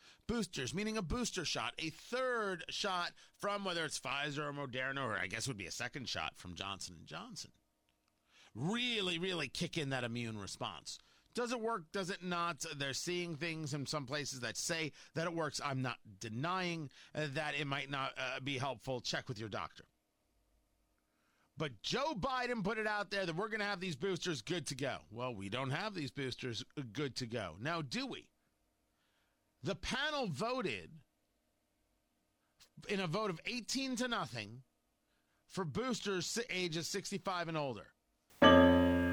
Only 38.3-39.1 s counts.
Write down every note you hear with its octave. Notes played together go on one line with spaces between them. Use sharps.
F2 C#5 D#5 D6 G#6 F#7